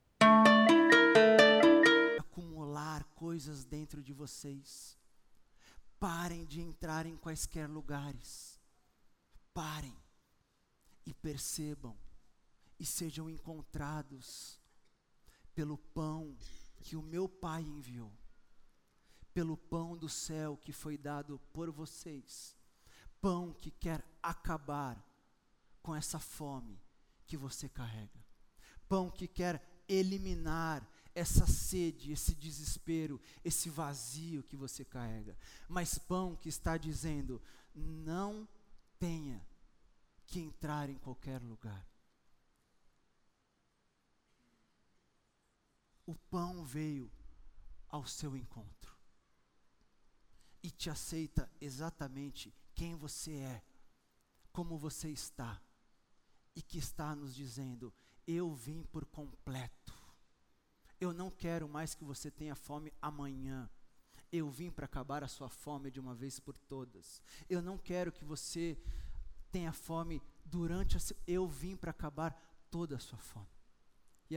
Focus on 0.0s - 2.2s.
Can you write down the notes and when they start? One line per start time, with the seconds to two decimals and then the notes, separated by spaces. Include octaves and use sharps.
0.21 A3
0.45 D5
0.69 E4
0.92 A#4
1.15 A3
1.39 D5
1.63 E4
1.86 A#4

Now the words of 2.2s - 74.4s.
acumular coisas dentro de vocês. Parem de entrar em quaisquer lugares. Parem e percebam e sejam encontrados pelo pão que o meu Pai enviou pelo pão do céu que foi dado por vocês. Pão que quer acabar com essa fome que você carrega. Pão que quer eliminar essa sede, esse desespero, esse vazio que você carrega. Mas pão que está dizendo: não tenha que entrar em qualquer lugar. O pão veio ao seu encontro e te aceita exatamente quem você é, como você está, e que está nos dizendo: Eu vim por completo. Eu não quero mais que você tenha fome amanhã. Eu vim para acabar a sua fome de uma vez por todas. Eu não quero que você tenha fome durante a. Eu vim para acabar toda a sua fome. E